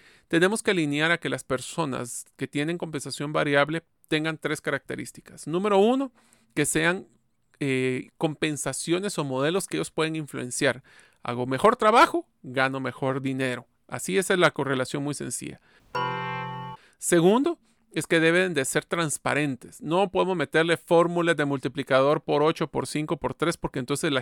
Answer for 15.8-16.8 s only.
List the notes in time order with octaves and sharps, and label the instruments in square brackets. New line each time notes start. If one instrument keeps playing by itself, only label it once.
[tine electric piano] C3 F3 [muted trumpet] C4 [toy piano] B4 B5 [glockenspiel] A5 C#6 F#7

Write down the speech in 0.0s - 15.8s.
tenemos que alinear a que las personas que tienen compensación variable tengan tres características. Número uno, que sean eh, compensaciones o modelos que ellos pueden influenciar. Hago mejor trabajo, gano mejor dinero. Así es la correlación muy sencilla.